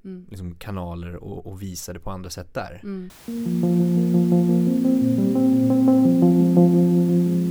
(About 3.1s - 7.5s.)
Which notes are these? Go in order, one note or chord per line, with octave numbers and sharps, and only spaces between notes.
A#3
F3
F3
F3
A#3
F3
F3
A#3
C4
C4
A#2
G3
C4
A#2
C4
C4
F3
F3
G#3
F3
F3
F3
F3
G#3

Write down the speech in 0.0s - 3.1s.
liksom, kanaler och, och visa det på andra sätt där.